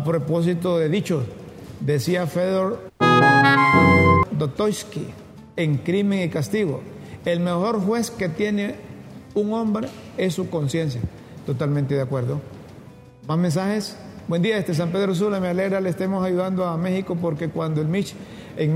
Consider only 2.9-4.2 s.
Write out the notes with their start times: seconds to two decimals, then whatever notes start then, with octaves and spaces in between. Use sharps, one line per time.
3.01 B2 E3 G#4
3.21 C#3 G#5
3.43 C#4
3.57 C6
3.73 F#2 C3 E3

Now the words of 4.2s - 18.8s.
Dostoyevsky en Crimen y Castigo, el mejor juez que tiene un hombre es su conciencia. Totalmente de acuerdo. Más mensajes. Buen día, este San Pedro Sula, me alegra, le estemos ayudando a México porque cuando el Mitch en